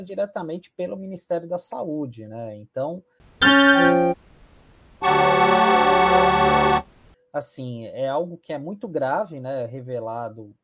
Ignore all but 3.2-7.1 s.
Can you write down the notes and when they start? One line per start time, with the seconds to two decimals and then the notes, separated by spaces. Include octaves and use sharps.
3.42 C#4 F6 G6 A6
3.75 F3 G5
5.03 D2 F#3 G4 F#5 A5 C#6